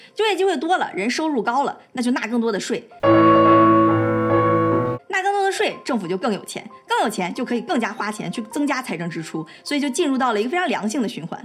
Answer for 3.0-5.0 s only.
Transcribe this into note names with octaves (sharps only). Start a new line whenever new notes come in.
A2 E3 C#5
C#5
D5
C#5
A2 E3 C#5
A2 E3
A2 E3 C#5
B2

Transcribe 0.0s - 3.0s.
就业机会多了，人收入高了，那就纳更多的税。